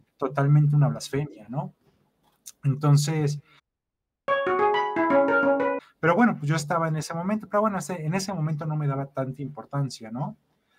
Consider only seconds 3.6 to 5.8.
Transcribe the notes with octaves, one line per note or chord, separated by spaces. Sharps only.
C#5
F#4
G#4
B5
E4
C#4
A#4
C#4
B4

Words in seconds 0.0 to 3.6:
totalmente una blasfemia, ¿no? Entonces,